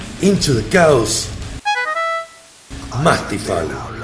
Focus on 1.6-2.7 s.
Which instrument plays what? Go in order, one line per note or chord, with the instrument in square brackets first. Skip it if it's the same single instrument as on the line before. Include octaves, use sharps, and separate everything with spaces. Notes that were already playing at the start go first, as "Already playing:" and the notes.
[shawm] G#5
B4
D#5
E5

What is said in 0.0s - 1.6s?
Into the Chaos,